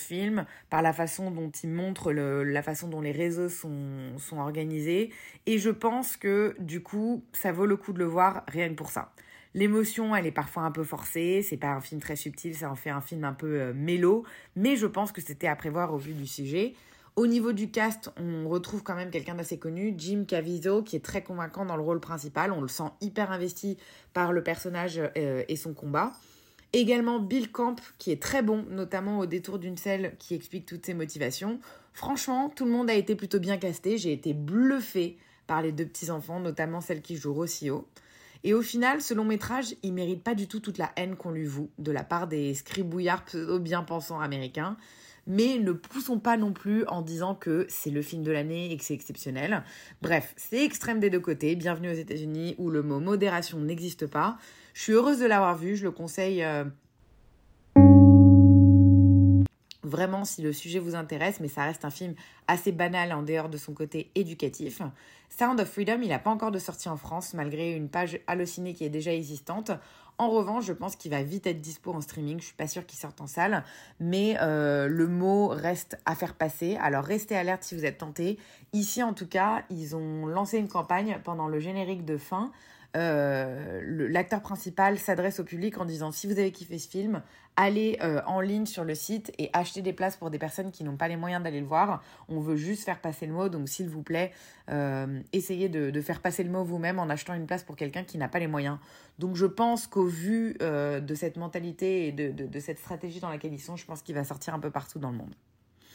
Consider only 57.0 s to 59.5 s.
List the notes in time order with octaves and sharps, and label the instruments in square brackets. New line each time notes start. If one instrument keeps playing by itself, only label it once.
[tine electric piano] G2 C#4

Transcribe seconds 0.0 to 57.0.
ce film, par la façon dont il montre le, la façon dont les réseaux sont, sont organisés et je pense que du coup, ça vaut le coup de le voir rien que pour ça. L'émotion, elle est parfois un peu forcée, c'est pas un film très subtil, ça en fait un film un peu euh, mélo, mais je pense que c'était à prévoir au vu du sujet. Au niveau du cast, on retrouve quand même quelqu'un d'assez connu, Jim Caviezel, qui est très convaincant dans le rôle principal. On le sent hyper investi par le personnage euh, et son combat. Également Bill Camp, qui est très bon, notamment au détour d'une selle qui explique toutes ses motivations. Franchement, tout le monde a été plutôt bien casté. J'ai été bluffée par les deux petits enfants, notamment celle qui joue Rossio. Et au final, ce long métrage, il mérite pas du tout toute la haine qu'on lui voue de la part des scribouillards pseudo-bien-pensants américains mais ne poussons pas non plus en disant que c'est le film de l'année et que c'est exceptionnel. Bref, c'est extrême des deux côtés. Bienvenue aux États-Unis où le mot modération n'existe pas. Je suis heureuse de l'avoir vu, je le conseille euh,